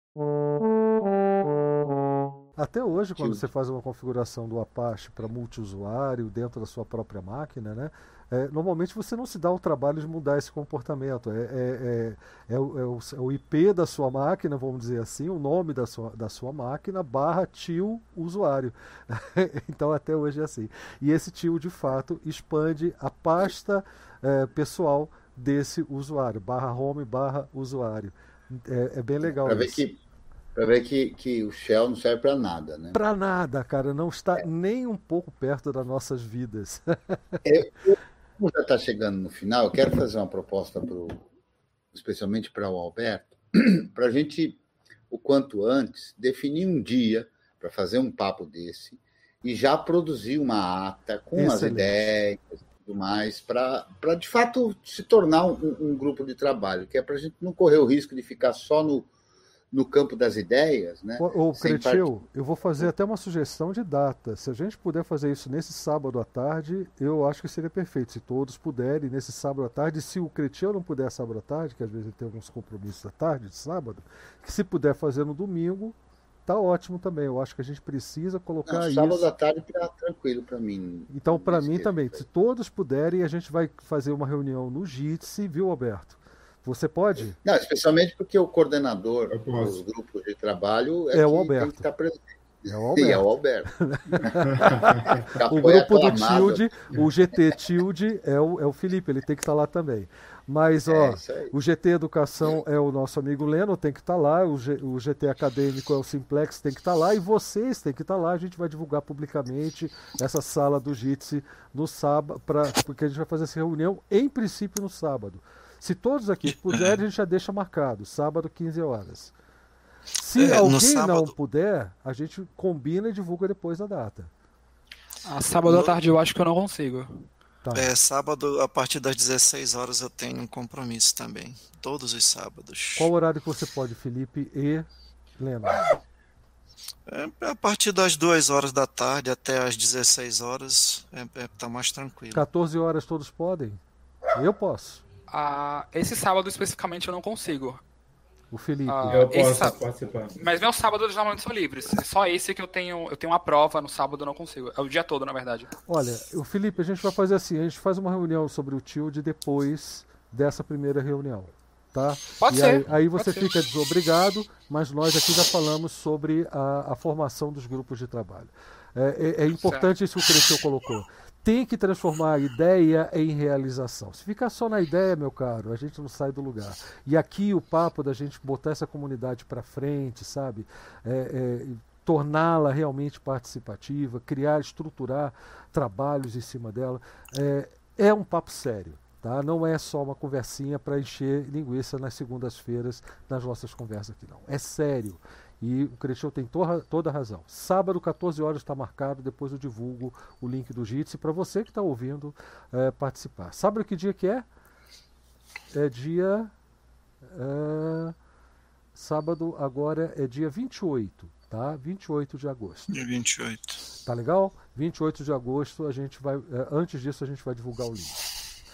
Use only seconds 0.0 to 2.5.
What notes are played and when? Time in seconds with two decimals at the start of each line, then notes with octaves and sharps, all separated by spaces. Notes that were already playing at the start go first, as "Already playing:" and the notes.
0.17 D3
0.60 A3
1.02 G3
1.44 D3
1.86 C#3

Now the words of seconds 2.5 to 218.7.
Até hoje, quando você faz uma configuração do Apache para multiusuário dentro da sua própria máquina, né? É, normalmente você não se dá o trabalho de mudar esse comportamento. É, é, é, é o, é o, é IP da sua máquina, vamos dizer assim, o nome da sua, da sua máquina, barra tio usuário. então até hoje é assim. E esse tio, de fato, expande a pasta pessoal desse usuário, barra home, barra usuário. É, bem legal Para ver que para ver que, que o Shell não serve para nada, né? Para nada, cara, não está é. nem um pouco perto das nossas vidas. eu, como já está chegando no final, eu quero fazer uma proposta para os especialmente para o Alberto, para a gente, o quanto antes, definir um dia para fazer um papo desse e já produzir uma ata com Excelente. as ideias e tudo mais, para de fato se tornar um, um, grupo de trabalho, que é para a gente não correr o risco de ficar só no, no campo das ideias. Né? Ô, Cretil, part... eu vou fazer até uma sugestão de data. Se a gente puder fazer isso nesse sábado à tarde, eu acho que seria perfeito. Se todos puderem, nesse sábado à tarde. Se o Cretil não puder sábado à tarde, que às vezes ele tem alguns compromissos à tarde, de sábado, que se puder fazer no domingo, tá ótimo também. Eu acho que a gente precisa colocar não, sábado isso. Sábado à tarde tá tranquilo para mim. Então, para mim também. Se todos puderem, a gente vai fazer uma reunião no JITSE, viu, Alberto? Você pode? Não, especialmente porque o coordenador dos grupos de trabalho é, é o Alberto. tem que estar presente. É o Alberto. Sim, é o Alberto. o grupo do Tilde, o GT Tilde, é o, é o Felipe, ele tem que estar lá também. Mas, ó, é o GT Educação é o nosso amigo Leno, tem que estar lá. O, G, o GT Acadêmico é o Simplex, tem que estar lá. E vocês têm que estar lá. A gente vai divulgar publicamente essa sala do JITSE no sábado, pra, porque a gente vai fazer essa reunião, em princípio, no sábado. Se todos aqui puderem, a gente já deixa marcado, sábado, 15 horas. Se é, alguém sábado... não puder, a gente combina e divulga depois da data. Ah, sábado no... à tarde eu acho que eu não consigo. Tá. É, sábado, a partir das 16 horas, eu tenho um compromisso também. Todos os sábados. Qual horário que você pode, Felipe e Lena? É, a partir das 2 horas da tarde até as 16 horas, é, é, tá mais tranquilo. 14 horas todos podem? Eu posso. Ah, esse sábado especificamente eu não consigo. O Felipe. Ah, eu posso participar. Mas meus sábados normalmente são livres. É só esse que eu tenho. Eu tenho uma prova no sábado, eu não consigo. É o dia todo, na verdade. Olha, o Felipe, a gente vai fazer assim, a gente faz uma reunião sobre o Tilde depois dessa primeira reunião. Tá? Pode e ser. Aí, aí você pode fica ser. desobrigado, mas nós aqui já falamos sobre a, a formação dos grupos de trabalho. É, é, é importante certo. isso que o Cresceu colocou tem que transformar a ideia em realização. Se ficar só na ideia, meu caro, a gente não sai do lugar. E aqui o papo da gente botar essa comunidade para frente, sabe? É, é, torná-la realmente participativa, criar, estruturar trabalhos em cima dela, é, é um papo sério. Tá? Não é só uma conversinha para encher linguiça nas segundas-feiras nas nossas conversas aqui, não. É sério. E o Crecheu tem toda, toda a razão. Sábado, 14 horas, está marcado. Depois eu divulgo o link do Jitsi para você que está ouvindo é, participar. Sábado que dia que é? É dia. É, sábado agora é dia 28, tá? 28 de agosto. Dia 28. Tá legal? 28 de agosto a gente vai. É, antes disso a gente vai divulgar o link.